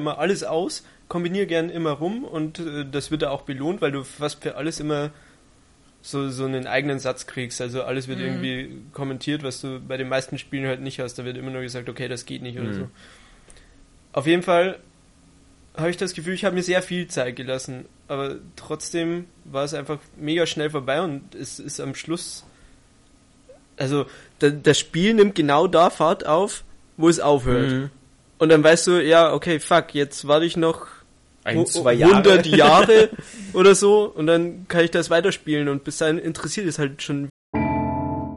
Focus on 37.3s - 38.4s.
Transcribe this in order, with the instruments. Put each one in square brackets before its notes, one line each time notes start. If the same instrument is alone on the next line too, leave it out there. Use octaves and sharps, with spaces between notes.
[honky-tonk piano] F1 D2 D#3 A5 B6 D7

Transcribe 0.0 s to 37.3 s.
immer alles aus, kombiniere gerne immer rum und äh, das wird da auch belohnt, weil du fast für alles immer so, so einen eigenen Satz kriegst. Also alles wird irgendwie kommentiert, was du bei den meisten Spielen halt nicht hast. Da wird immer nur gesagt, okay, das geht nicht oder Mhm. so. Auf jeden Fall habe ich das Gefühl, ich habe mir sehr viel Zeit gelassen. Aber trotzdem war es einfach mega schnell vorbei und es ist am Schluss. Also, da, das Spiel nimmt genau da Fahrt auf, wo es aufhört. Mhm. Und dann weißt du, ja, okay, fuck, jetzt warte ich noch Ein, zwei Jahre. 100 Jahre oder so und dann kann ich das weiterspielen und bis dahin interessiert es halt schon